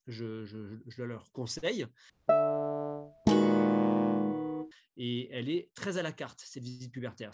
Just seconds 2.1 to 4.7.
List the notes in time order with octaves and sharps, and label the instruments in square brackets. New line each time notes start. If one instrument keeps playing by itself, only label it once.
[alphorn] D3 [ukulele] E5
[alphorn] A#2 [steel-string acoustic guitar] D#3 B3 F#4 [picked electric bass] G#3